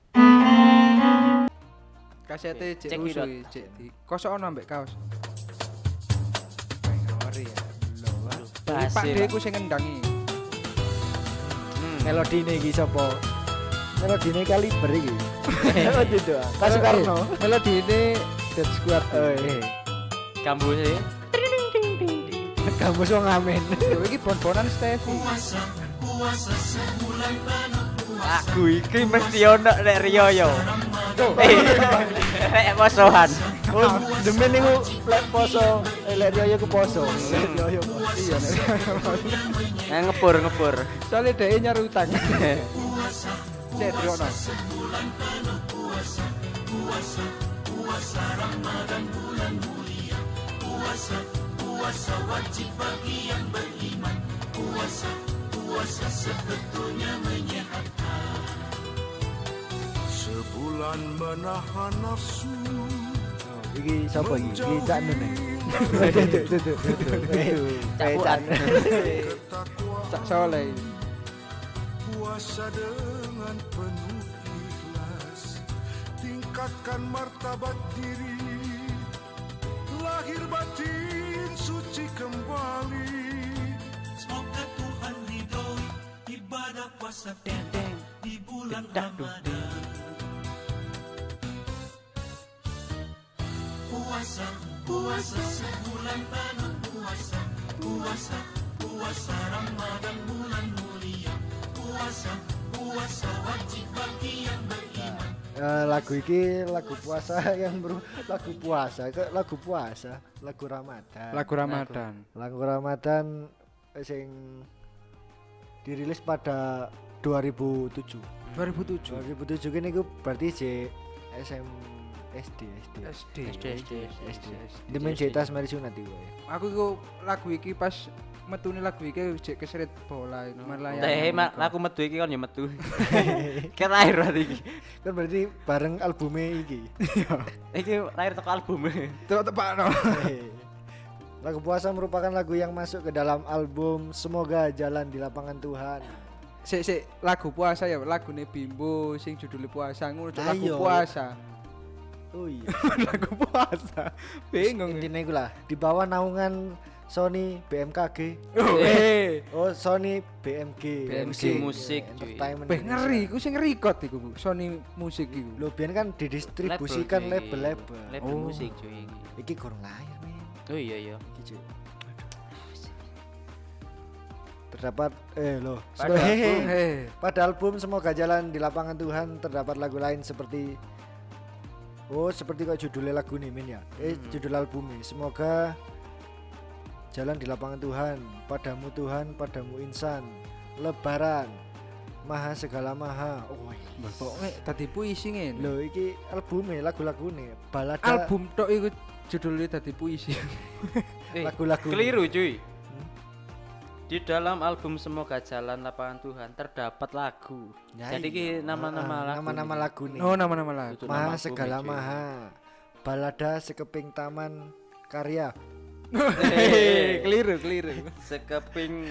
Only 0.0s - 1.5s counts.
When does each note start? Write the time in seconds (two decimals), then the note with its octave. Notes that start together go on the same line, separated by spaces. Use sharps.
0.15 A3 B3
0.43 A#3 C4
1.00 B3 C#4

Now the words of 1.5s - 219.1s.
Kasete cek Cek usuh widot. cek di. Kosok ono ambek kaos. Pak Basil. D ku sing ngendangi. Hmm. melodi nih iki sapa melodi nih kaliber iki itu ah Pak Soekarno Eh, Melodi ini Dead Squad. oh iya Kambu sih. kamu so ngamen Yo iki bon-bonan Stevi. Lagu iki mesti ono nek Rio yo. Eh, Nek. Oh, niku lek poso, eh, lek Rioyo ku poso. Lek Rioyo poso. Iya nek. Nah, ngepur ngepur. Soalnya dia nyari utang. Cek Driono. Sebulan menahan nafsu Iki sapa iki? Iki Cak Nun. Tuh, tuh, tuh, tuh, tuh. Eh, Cak Nun. Cak Soleh. puasa dengan penuh ikhlas Tingkatkan martabat diri Lahir batin suci kembali Semoga Tuhan ridhoi ibadah puasa di bulan Ramadan. Puasa, puasa sebulan penuh puasa, puasa, puasa Ramadan bulan mulia. Puasa, puasa wajib bagi yang beriman. Eh, lagu iki lagu puasa yang ber lagu puasa ke lagu puasa lagu Ramadan Lagu Ramadan. lagu Ramadan eh, sing dirilis pada 2007 2007. 2007 ini gue berarti J SM SD SD SD. SD, SD, SD Demen Cetas Mari Sunat iku ya. Aku iku lagu iki pas metune lagu iki jek keseret bola itu Malayan. Teh mak laku metu iki kan ya metu. Kan lahir berarti iki. kan berarti bareng albumnya iki Iki lahir teko album. Terus tepakno. lagu puasa merupakan lagu yang masuk ke dalam album Semoga Jalan di Lapangan Tuhan Sik sik lagu puasa ya lagune Bimbo sing judulnya puasa ngono lagu Ayo. puasa. Oh iya lagu puasa. Bingung. intinya iku lah di bawah naungan Sony BMKG Oh, eh. oh Sony BMG BMG musik, Ya. Entertainment Beh ngeri, ku sing record iku. Sony musik iku. Lo biyen kan didistribusikan label-label. Label Oh. musik cuy iki. Iki kurang lahir men. Oh iya iya. Iki cuy. Terdapat eh loh. Pada album. Eh, Pada album Semoga Jalan di Lapangan Tuhan terdapat lagu lain seperti Oh, seperti kok judulnya lagu nih Min ya. Eh, Hmm. judul albumnya. Semoga Jalan di Lapangan Tuhan, padamu Tuhan, padamu insan. Lebaran. Maha segala maha. Oh, pokoknya tadi puisi ngene. Loh, iki albumnya lagu-lagu nih. Balada Album tok iku judulnya tadi puisi. Eh, lagu-lagu. Keliru cuy. Di dalam album Semoga Jalan Lapangan Tuhan terdapat lagu. Ya Jadi ki iya. nama-nama Ah, lagu. Nama-nama lagu nih. Oh, nama-nama lagu. Itu Maha nama segala cuy. maha. Balada sekeping taman karya. Hei, keliru, keliru. Sekeping